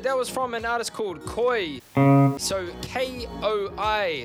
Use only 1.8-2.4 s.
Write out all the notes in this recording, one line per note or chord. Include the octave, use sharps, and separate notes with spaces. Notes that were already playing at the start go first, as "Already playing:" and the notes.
C#3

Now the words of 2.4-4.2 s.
So K O I.